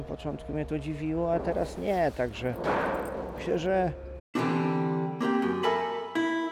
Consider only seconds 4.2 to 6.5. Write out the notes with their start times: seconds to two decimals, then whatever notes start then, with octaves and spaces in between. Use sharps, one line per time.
4.35 D3 E3 G3 A3 C4 D4
5.21 A#3 C4 G4 G5
5.42 F#2
5.63 A4 A#4 E5 G#5 A5 B5
6.15 E4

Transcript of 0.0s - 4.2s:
początku mnie to dziwiło, a teraz nie, także myślę, że